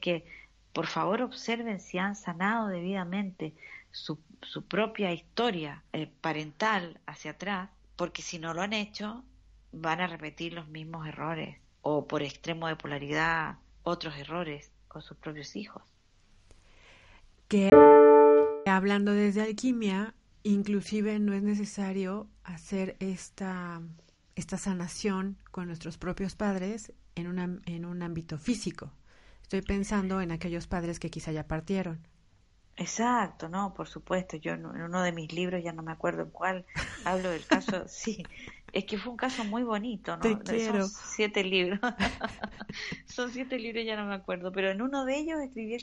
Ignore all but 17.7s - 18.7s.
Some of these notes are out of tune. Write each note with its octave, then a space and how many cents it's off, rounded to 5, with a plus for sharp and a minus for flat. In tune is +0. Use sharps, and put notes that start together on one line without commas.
D4 +0 A4 -5